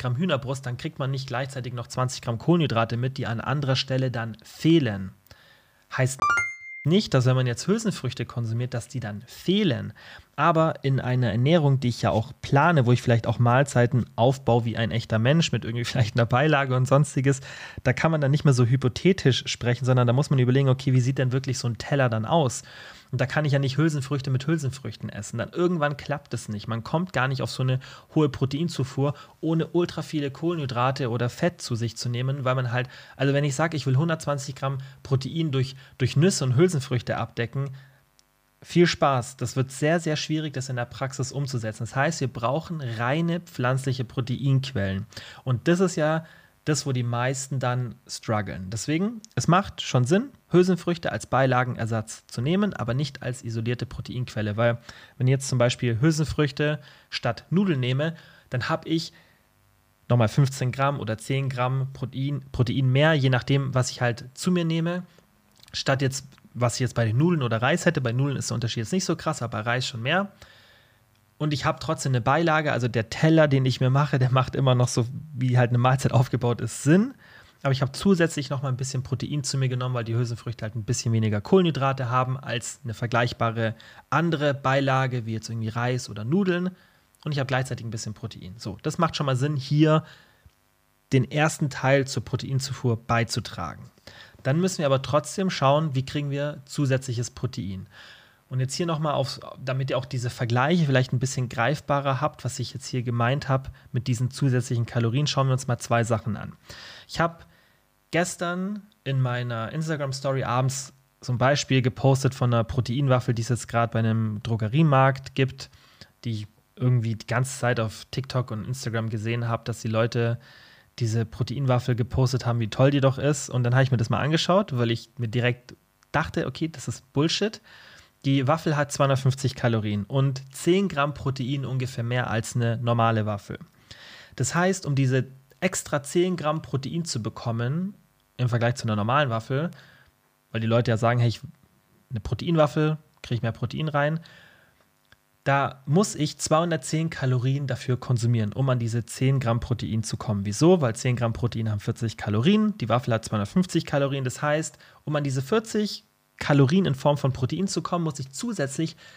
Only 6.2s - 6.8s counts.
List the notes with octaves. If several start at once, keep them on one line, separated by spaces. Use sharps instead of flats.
D6
F6
C7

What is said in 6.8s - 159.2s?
nicht, dass wenn man jetzt Hülsenfrüchte konsumiert, dass die dann fehlen. Aber in einer Ernährung, die ich ja auch plane, wo ich vielleicht auch Mahlzeiten aufbaue wie ein echter Mensch mit irgendwie vielleicht einer Beilage und sonstiges, da kann man dann nicht mehr so hypothetisch sprechen, sondern da muss man überlegen, okay, wie sieht denn wirklich so ein Teller dann aus? Und da kann ich ja nicht Hülsenfrüchte mit Hülsenfrüchten essen. Dann irgendwann klappt es nicht. Man kommt gar nicht auf so eine hohe Proteinzufuhr, ohne ultra viele Kohlenhydrate oder Fett zu sich zu nehmen, weil man halt, also wenn ich sage, ich will 120 Gramm Protein durch, durch Nüsse und Hülsenfrüchte abdecken, viel Spaß. Das wird sehr, sehr schwierig, das in der Praxis umzusetzen. Das heißt, wir brauchen reine pflanzliche Proteinquellen. Und das ist ja das, wo die meisten dann strugglen. Deswegen, es macht schon Sinn, Hülsenfrüchte als Beilagenersatz zu nehmen, aber nicht als isolierte Proteinquelle, weil wenn ich jetzt zum Beispiel Hülsenfrüchte statt Nudeln nehme, dann habe ich nochmal 15 Gramm oder 10 Gramm Protein, Protein mehr, je nachdem, was ich halt zu mir nehme. Statt jetzt, was ich jetzt bei den Nudeln oder Reis hätte. Bei Nudeln ist der Unterschied jetzt nicht so krass, aber bei Reis schon mehr und ich habe trotzdem eine Beilage, also der Teller, den ich mir mache, der macht immer noch so, wie halt eine Mahlzeit aufgebaut ist, Sinn. Aber ich habe zusätzlich noch mal ein bisschen Protein zu mir genommen, weil die Hülsenfrüchte halt ein bisschen weniger Kohlenhydrate haben als eine vergleichbare andere Beilage, wie jetzt irgendwie Reis oder Nudeln. Und ich habe gleichzeitig ein bisschen Protein. So, das macht schon mal Sinn, hier den ersten Teil zur Proteinzufuhr beizutragen. Dann müssen wir aber trotzdem schauen, wie kriegen wir zusätzliches Protein. Und jetzt hier nochmal damit ihr auch diese Vergleiche vielleicht ein bisschen greifbarer habt, was ich jetzt hier gemeint habe mit diesen zusätzlichen Kalorien, schauen wir uns mal zwei Sachen an. Ich habe gestern in meiner Instagram-Story abends ein Beispiel gepostet von einer Proteinwaffel, die es jetzt gerade bei einem Drogeriemarkt gibt, die ich irgendwie die ganze Zeit auf TikTok und Instagram gesehen habe, dass die Leute diese Proteinwaffel gepostet haben, wie toll die doch ist. Und dann habe ich mir das mal angeschaut, weil ich mir direkt dachte, okay, das ist Bullshit. Die Waffel hat 250 Kalorien und 10 Gramm Protein ungefähr mehr als eine normale Waffel. Das heißt, um diese extra 10 Gramm Protein zu bekommen, im Vergleich zu einer normalen Waffel, weil die Leute ja sagen, hey, ich, eine Proteinwaffel, kriege ich mehr Protein rein, da muss ich 210 Kalorien dafür konsumieren, um an diese 10 Gramm Protein zu kommen. Wieso? Weil 10 Gramm Protein haben 40 Kalorien, die Waffel hat 250 Kalorien. Das heißt, um an diese 40 Kalorien in Form von Protein zu kommen, muss ich zusätzlich